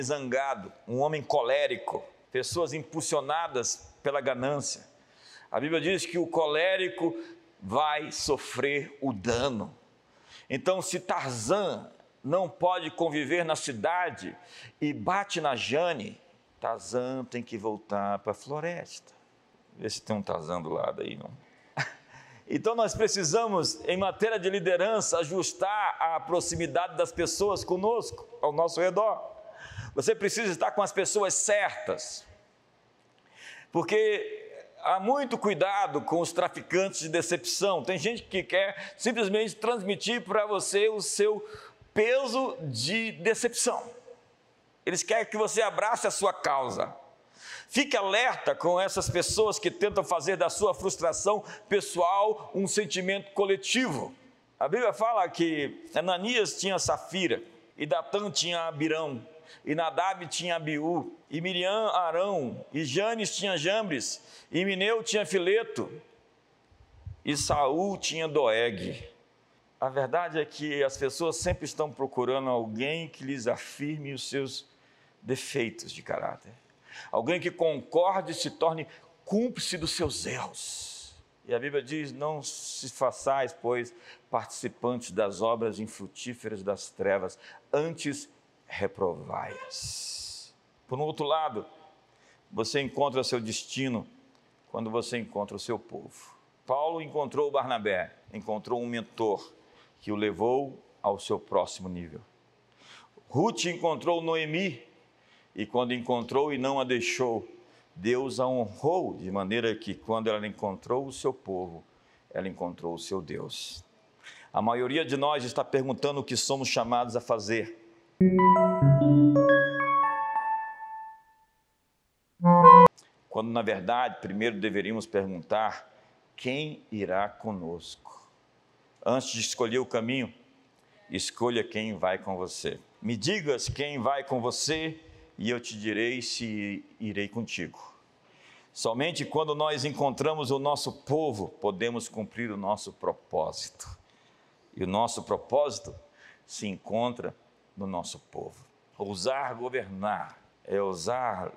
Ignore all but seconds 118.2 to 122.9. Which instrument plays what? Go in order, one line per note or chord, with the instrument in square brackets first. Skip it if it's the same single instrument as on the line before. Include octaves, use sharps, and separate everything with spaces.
[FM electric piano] F#3
B5
E5
C#3
D4
C#5
G#6
C#6
A5
A5
[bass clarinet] F3
[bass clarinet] B4 [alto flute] C6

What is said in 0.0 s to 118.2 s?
zangado, um homem colérico, pessoas impulsionadas pela ganância. A Bíblia diz que o colérico vai sofrer o dano. Então, se Tarzan não pode conviver na cidade e bate na Jane, Tazan tem que voltar para a floresta. Vê se tem um Tazan do lado aí, não. Então nós precisamos, em matéria de liderança, ajustar a proximidade das pessoas conosco, ao nosso redor. Você precisa estar com as pessoas certas. Porque há muito cuidado com os traficantes de decepção. Tem gente que quer simplesmente transmitir para você o seu peso de decepção. Eles querem que você abrace a sua causa. Fique alerta com essas pessoas que tentam fazer da sua frustração pessoal um sentimento coletivo. A Bíblia fala que Ananias tinha Safira, e Datã tinha Abirão, e Nadab tinha Abiú, e Miriam Arão, e Janes tinha Jambres, e Mineu tinha Fileto, e Saul tinha Doeg. A verdade é que as pessoas sempre estão procurando alguém que lhes afirme os seus defeitos de caráter. Alguém que concorde se torne cúmplice dos seus erros. E a Bíblia diz: Não se façais, pois, participantes das obras infrutíferas das trevas, antes reprovai-as. Por um outro lado, você encontra seu destino quando você encontra o seu povo. Paulo encontrou Barnabé, encontrou um mentor que o levou ao seu próximo nível. Ruth encontrou Noemi e quando encontrou e não a deixou, Deus a honrou de maneira que quando ela encontrou o seu povo, ela encontrou o seu Deus. A maioria de nós está perguntando o que somos chamados a fazer,